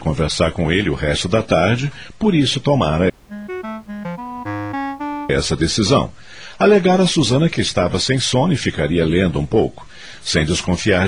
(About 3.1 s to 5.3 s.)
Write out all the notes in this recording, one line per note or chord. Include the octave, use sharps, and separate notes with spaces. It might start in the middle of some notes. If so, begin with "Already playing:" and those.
G#3
F#4
A3
G#3
F3
B3
G#2
C#4
D4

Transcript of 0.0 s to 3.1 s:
conversar com ele o resto da tarde, por isso tomara